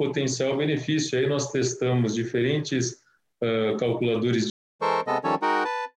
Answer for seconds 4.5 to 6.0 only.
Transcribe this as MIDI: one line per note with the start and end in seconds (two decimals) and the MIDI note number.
4.81 5.01 52
4.81 5.01 56
4.81 5.01 69
4.81 5.01 70
4.81 5.01 72
4.81 5.01 85
5.07 5.18 48
5.07 5.18 56
5.07 5.18 59
5.07 5.18 69
5.07 5.18 75
5.24 5.35 51
5.24 5.35 53
5.24 5.35 55
5.24 5.35 61
5.24 5.35 69
5.24 5.35 73
5.42 5.63 56
5.42 5.63 63
5.42 5.63 66
5.42 5.63 70
5.42 5.63 78
5.42 5.63 79
5.65 5.85 71
5.65 5.85 81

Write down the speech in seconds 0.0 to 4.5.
potencial benefício. Aí nós testamos diferentes uh, calculadores